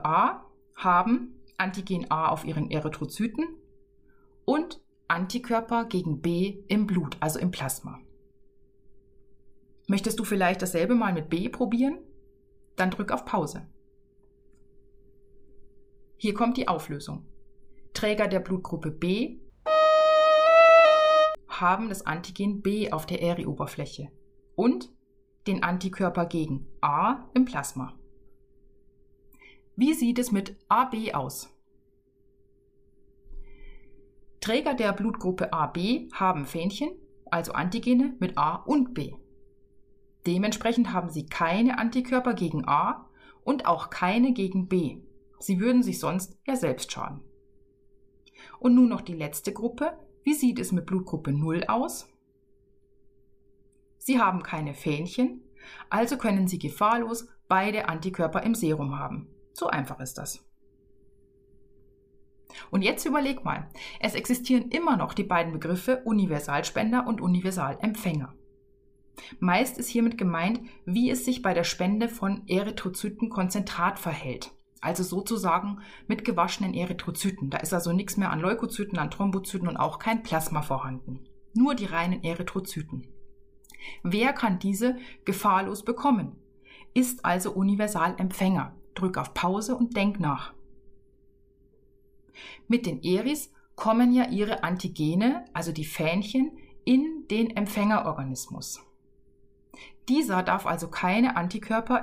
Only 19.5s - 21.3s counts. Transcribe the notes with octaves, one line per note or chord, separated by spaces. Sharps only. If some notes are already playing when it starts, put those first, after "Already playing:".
D#5
E5
D#5